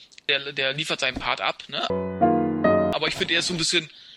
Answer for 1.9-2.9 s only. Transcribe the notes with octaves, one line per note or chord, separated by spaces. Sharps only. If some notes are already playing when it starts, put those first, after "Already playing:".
Already playing: F#2 B4
D#3 A#3 F4
F#2 D#5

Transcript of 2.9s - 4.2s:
Aber ich finde, er ist so ein bisschen